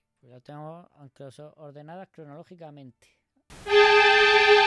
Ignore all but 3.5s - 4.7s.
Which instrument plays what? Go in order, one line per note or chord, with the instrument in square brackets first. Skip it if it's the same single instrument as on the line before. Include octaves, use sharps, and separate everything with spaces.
[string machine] G#4 G5 A5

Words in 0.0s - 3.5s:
Las tengo aunque son ordenadas cronológicamente.